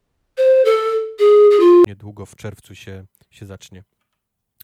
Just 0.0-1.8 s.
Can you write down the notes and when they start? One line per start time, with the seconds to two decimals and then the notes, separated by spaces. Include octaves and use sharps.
0.37 C5
0.65 A4
1.19 G#4
1.51 G#4
1.60 F4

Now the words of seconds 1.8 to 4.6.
niedługo w czerwcu się, się zacznie.